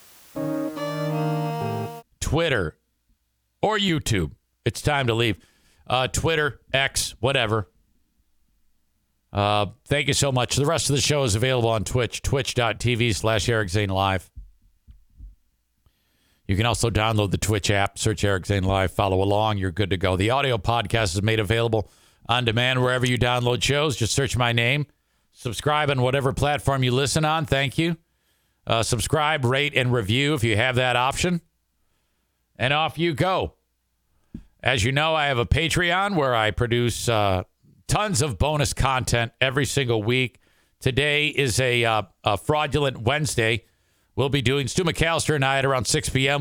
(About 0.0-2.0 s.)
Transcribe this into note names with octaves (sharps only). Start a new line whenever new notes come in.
D#3 C#4 D#4
D4 D5
A#3
A2 G4